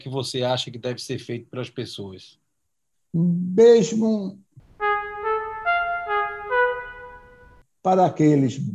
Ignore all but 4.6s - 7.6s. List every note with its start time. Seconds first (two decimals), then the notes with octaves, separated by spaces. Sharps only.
4.82 G#4
5.24 A4
5.66 F5
6.08 G#4
6.51 B4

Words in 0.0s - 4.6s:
que você acha que deve ser feito para as pessoas? Mesmo